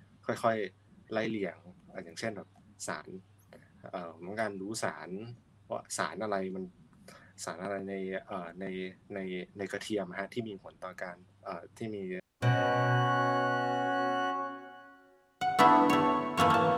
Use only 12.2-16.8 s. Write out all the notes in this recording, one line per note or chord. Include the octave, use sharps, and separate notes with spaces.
B2 C#4 F#4 F#6
F#5
A3 B3 D4 E4
A3 C#5
E3 A3 A#3 C#5
A#3 A5